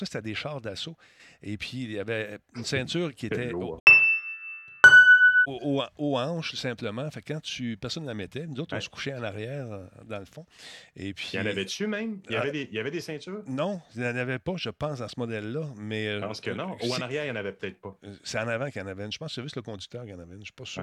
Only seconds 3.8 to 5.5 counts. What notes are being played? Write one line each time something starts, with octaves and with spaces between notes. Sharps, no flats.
E7
F#6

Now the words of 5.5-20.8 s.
au, au, aux hanches, simplement. Fait que quand tu, personne ne la mettait, nous autres, on se couchait en arrière, euh, dans le fond. Et puis, Il y en avait dessus même? Il y Ah. avait, des, il y avait des ceintures? Non, il n'y en avait pas, je pense, dans ce modèle-là. Mais, Je pense que non. Ou en arrière, il n'y en avait peut-être pas. Euh, C'est en avant qu'il y en avait une. Je pense que c'est juste le conducteur qu'il y en avait une. Je ne suis pas sûr.